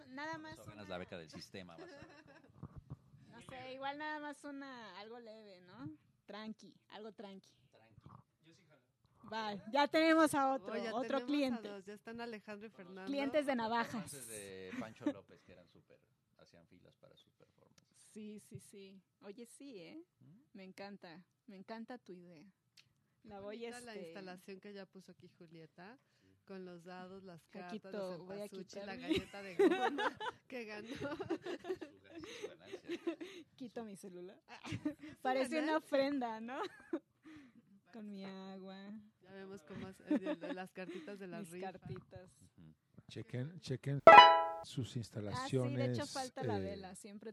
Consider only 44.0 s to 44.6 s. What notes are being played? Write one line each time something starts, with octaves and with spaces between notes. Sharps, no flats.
E5
G#5
B5